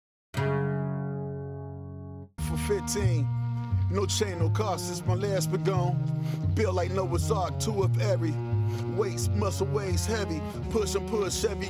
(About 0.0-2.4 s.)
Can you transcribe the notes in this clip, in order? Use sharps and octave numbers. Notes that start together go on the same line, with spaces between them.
F#2 C#3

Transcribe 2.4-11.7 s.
for 15. No chain, no cost. It's my last begun. Built like Noah's Ark, two of every. Weights, muscle weighs heavy. Push and push, Chevy